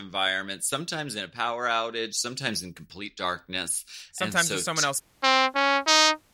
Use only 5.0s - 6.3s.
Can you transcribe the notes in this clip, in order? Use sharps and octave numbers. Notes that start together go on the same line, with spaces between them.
C4
C#4
D#4